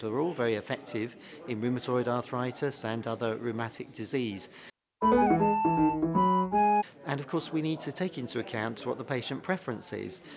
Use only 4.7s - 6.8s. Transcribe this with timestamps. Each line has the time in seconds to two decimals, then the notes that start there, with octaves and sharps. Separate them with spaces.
5.02 A3 B5
5.12 B3
5.17 G#3 G#5
5.27 E3 F#5
5.40 G#3 A5
5.65 E3
5.77 D#3
5.89 D#3
6.02 E3
6.15 F#3 B5
6.52 G#3 G#5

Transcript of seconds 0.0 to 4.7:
are all very effective in rheumatoid arthritis and other rheumatic disease.